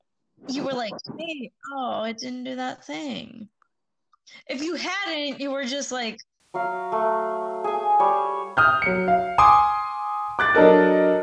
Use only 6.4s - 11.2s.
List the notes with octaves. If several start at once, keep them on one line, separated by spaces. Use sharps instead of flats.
F#3 F5
A3
G#4 G#5
G3 C#5
D#6 F6 G6
F#3 C#7
F5
G#5 C6 D6 D#6
D6 F#6 A6
F#3 D4 A4 A#4 D#5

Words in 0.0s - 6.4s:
you were like, hey, oh, it didn't do that thing. If you hadn't, you were just like,